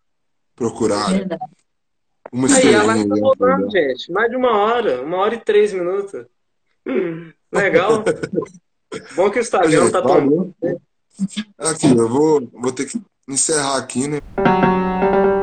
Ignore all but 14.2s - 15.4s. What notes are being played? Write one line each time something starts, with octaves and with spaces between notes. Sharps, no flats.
G3
F#3
F#3
G3
G3
G3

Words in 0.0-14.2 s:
Procurar uma Aí a live tá né, voltando, gente. Mais de uma hora, uma hora e três minutos. Hum, legal. Bom que o Instagram Gente, tá tomando. Aqui, eu vou, vou ter que encerrar aqui, né?